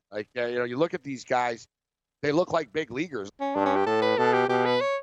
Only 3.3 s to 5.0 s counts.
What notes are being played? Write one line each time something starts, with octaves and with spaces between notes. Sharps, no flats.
C#4
G2 D4
C#4
G4
A2 A4
B4
B2 A4
G4
B2 G4
B4
C#5